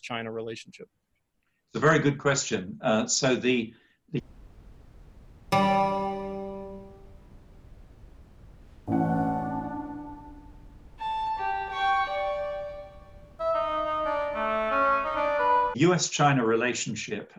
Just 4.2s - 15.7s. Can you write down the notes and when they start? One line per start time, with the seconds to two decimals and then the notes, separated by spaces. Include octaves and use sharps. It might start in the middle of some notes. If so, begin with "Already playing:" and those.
5.52 G3
8.88 A1 C#4 D4 F#5
10.99 A5
11.38 G4
11.70 G5 C#6
12.06 D5
13.40 E5
13.54 D#4
13.85 D#4
14.05 D4
14.35 A3
14.71 C#4
15.04 D#4
15.16 D4
15.39 B4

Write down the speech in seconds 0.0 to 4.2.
China relationship? It's a very good question. Uh, so, the the